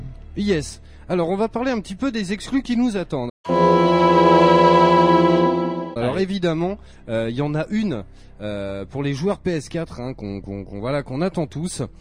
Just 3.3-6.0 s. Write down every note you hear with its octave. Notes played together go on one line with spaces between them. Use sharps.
E2 F3 C4 E4